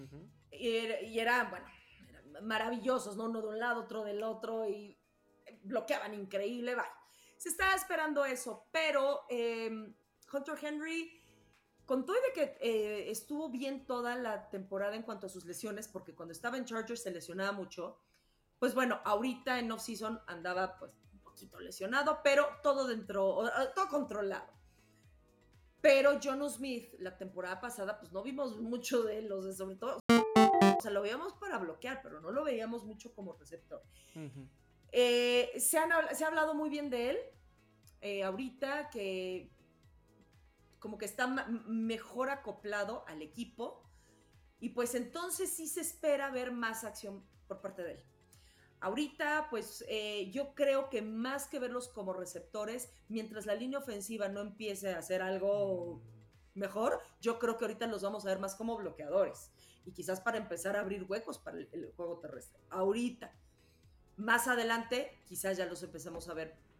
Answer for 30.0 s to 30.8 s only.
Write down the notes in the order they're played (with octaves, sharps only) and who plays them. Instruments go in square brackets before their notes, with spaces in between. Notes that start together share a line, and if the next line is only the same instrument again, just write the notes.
[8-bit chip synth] A#3
[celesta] A4 A5
[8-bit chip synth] A3 [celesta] G4 G5
[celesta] F4 F5
[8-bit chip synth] G3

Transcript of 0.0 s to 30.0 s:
y, era, bueno, maravillosos, ¿no? Uno de un lado, otro del otro, y bloqueaban increíble, vaya. Se estaba esperando eso, pero em, Hunter Henry, con todo de que eh, estuvo bien toda la temporada en cuanto a sus lesiones, porque cuando estaba en Chargers se lesionaba mucho, pues bueno, ahorita en off-season andaba pues un poquito lesionado, pero todo dentro, todo controlado. Pero John Smith, la temporada pasada, pues no vimos mucho de él, sobre todo, o